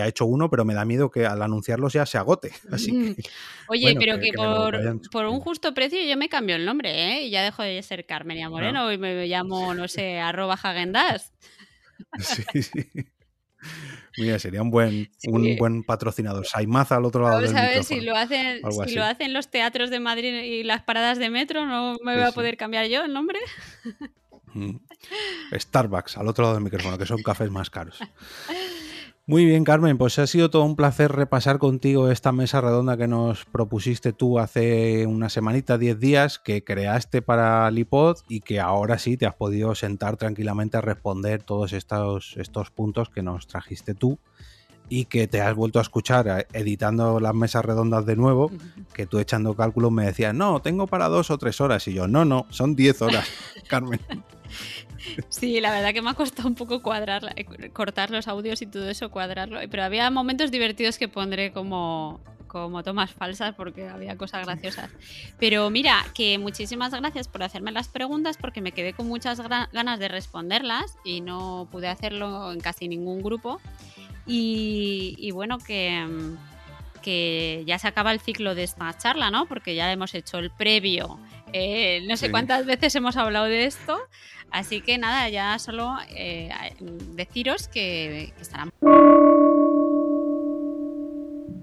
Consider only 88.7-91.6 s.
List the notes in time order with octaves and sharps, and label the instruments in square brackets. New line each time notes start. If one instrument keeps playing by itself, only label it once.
[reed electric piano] D4 E4 D5 D#5 C#6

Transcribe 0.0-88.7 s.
he hecho uno, pero me da miedo que al anunciarlos ya se agote. Así. Oye, pero que, por, un justo precio yo me cambio el nombre, ¿eh? Y ya dejo de ser Carmen y Moreno y me llamo, no sé, arroba Hagendas. Sí, sí. Mira, sería un buen, un buen patrocinador. Saimaza al otro lado Vamos a ver si lo hacen, si lo hacen los teatros de Madrid y las paradas de metro, ¿no me voy a poder cambiar yo el nombre? Starbucks, al otro lado del micrófono, que son cafés más caros. Muy bien, Carmen, pues ha sido todo un placer repasar contigo esta mesa redonda que nos propusiste tú hace una semanita, 10 días, que creaste para Lipod y que ahora sí te has podido sentar tranquilamente a responder todos estos, estos puntos que nos trajiste tú y que te has vuelto a escuchar eh, editando las mesas redondas de nuevo, que tú echando cálculos me decías, no, tengo para dos o tres horas. Y yo, no, no, son diez horas, Carmen. Sí, la verdad que me ha costado un poco cuadrar, eh, cortar los audios y todo eso, cuadrarlo. Pero había momentos divertidos que pondré como, como tomas falsas porque había cosas graciosas. Pero mira, que muchísimas gracias por hacerme las preguntas porque me quedé con muchas ganas de responderlas y no pude hacerlo en casi ningún grupo. Y, bueno, que, que ya se acaba el ciclo de esta charla, ¿no? Porque ya hemos hecho el previo Eh, no sé cuántas veces hemos hablado de esto, así que nada, ya solo eh, deciros que, estarán